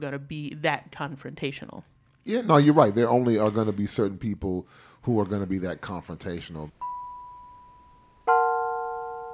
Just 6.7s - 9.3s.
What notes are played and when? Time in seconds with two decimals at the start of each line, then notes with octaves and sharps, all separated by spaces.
6.81 B5
8.27 A#4 F#5 A5 C6 F6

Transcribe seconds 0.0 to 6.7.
going to be that confrontational. Yeah, no, you're right. There only are going to be certain people who are going to be that confrontational.